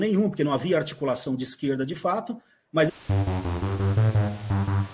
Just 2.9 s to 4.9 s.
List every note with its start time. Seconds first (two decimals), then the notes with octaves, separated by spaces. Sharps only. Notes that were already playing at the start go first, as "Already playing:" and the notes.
3.09 G2
3.27 F#2
3.45 F2
3.62 G2
3.79 G2
3.97 A2
4.15 G#2
4.50 G2
4.68 G2